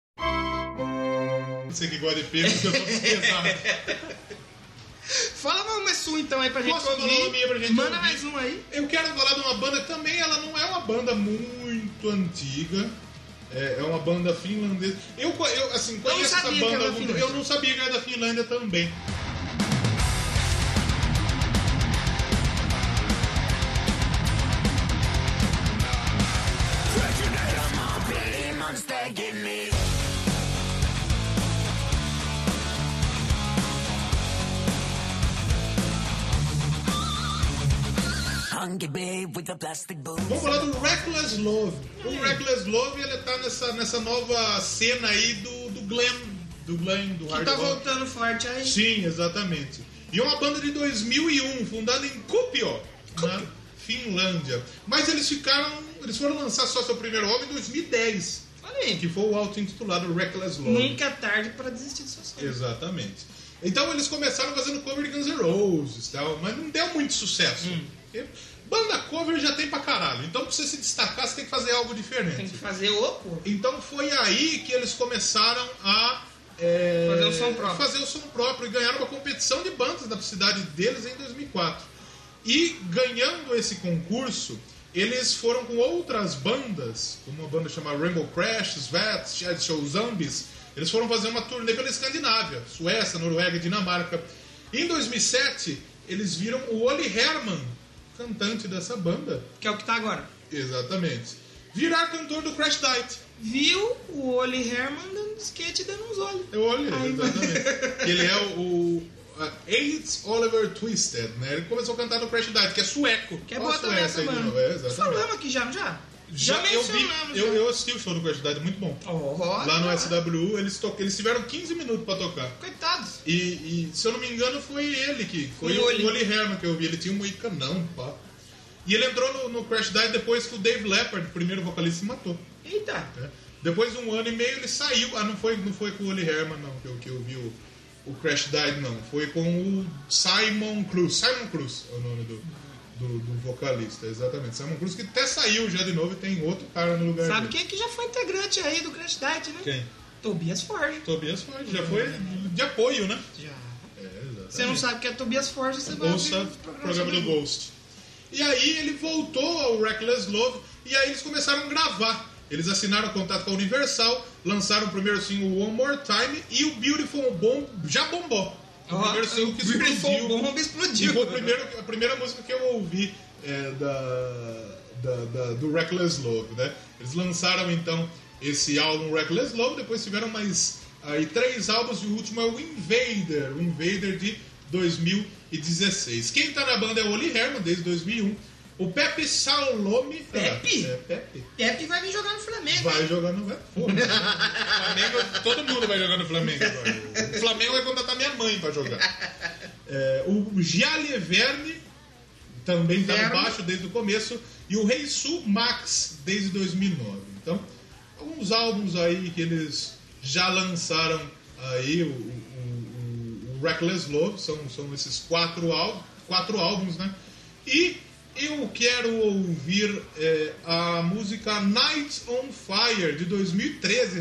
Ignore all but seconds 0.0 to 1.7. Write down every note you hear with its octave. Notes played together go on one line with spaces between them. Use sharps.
C2 E4 C6 C#6
C3 C5